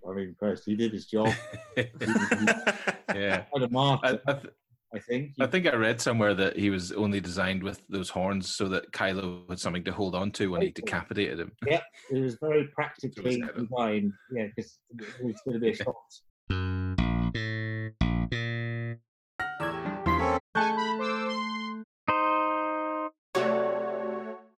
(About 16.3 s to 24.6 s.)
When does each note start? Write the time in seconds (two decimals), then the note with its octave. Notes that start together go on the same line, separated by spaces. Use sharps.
16.50 F#2
16.98 A#1
17.34 A2
18.01 A#1
18.32 A#2
19.40 F#5 F6 A#6
19.60 E2 A2 D5 E6 G#6
19.72 G4
19.85 F3 G3 D4
20.06 E2 G2 E3 F3 C6 B6
20.19 A#3 C4 C#4 A4 C#5
20.55 A3 G#5 A5 C#6 F#6 G6
20.77 B5
20.99 C5 D6 E6
21.27 C6
22.08 D#4 C5
23.35 C3 F#3 A3 F#4 C#5 D5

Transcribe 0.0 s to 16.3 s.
I mean, first he did his job. yeah. A I, I, th- I think. I think I read somewhere that he was only designed with those horns so that Kylo had something to hold on to when he decapitated him. Yeah, it was very practically was designed. Yeah, because it was going to be a shot.